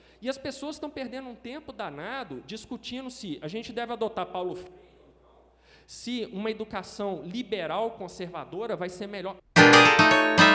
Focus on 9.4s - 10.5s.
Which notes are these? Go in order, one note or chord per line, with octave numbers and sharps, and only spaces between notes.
B2 G#3 A#3 D4 F4 G4
G4 G#4 A#4 D5 D#5
A4
A3 D#4
C#5
G3 D#4 F4 E5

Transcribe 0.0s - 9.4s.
E as pessoas estão perdendo um tempo danado discutindo se a gente deve adotar Paulo Freire, se uma educação liberal conservadora vai ser melhor.